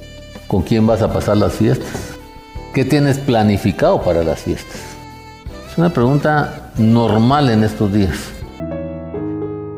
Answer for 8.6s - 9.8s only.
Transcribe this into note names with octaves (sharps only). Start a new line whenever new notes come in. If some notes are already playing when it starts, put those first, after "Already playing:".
Already playing: E2 D#3 E5
C#5
G#2 D#3 G#4
G#4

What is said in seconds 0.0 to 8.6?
¿Con quién vas a pasar las fiestas? ¿Qué tienes planificado para las fiestas? Es una pregunta normal en estos días.